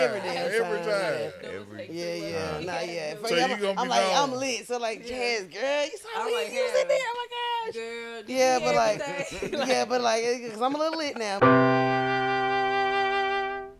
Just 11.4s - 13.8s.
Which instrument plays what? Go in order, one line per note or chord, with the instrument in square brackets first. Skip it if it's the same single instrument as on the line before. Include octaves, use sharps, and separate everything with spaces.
[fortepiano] C3 B4 D6 [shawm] G4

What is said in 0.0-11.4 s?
every damn every time, time. Every- take Yeah, too yeah, long. not yet. So you, you I'm, gonna I'm be like, I'm lit. So like, Yeah. Jazz, girl, you so I'm lit. like, you was in there. Oh my gosh. Girl, do Yeah, you but like, yeah, but like, because I'm a little lit now.